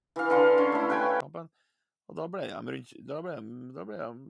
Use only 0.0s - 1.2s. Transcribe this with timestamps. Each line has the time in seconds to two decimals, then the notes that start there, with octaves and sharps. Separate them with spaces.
0.16 E3 F5
0.30 D3 F5 C6
0.58 C#4 C#5
0.72 A3 E4
0.90 B4 F5 G5 G#5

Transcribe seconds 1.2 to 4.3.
kampen. Og da ble de rundt da ble de, da ble de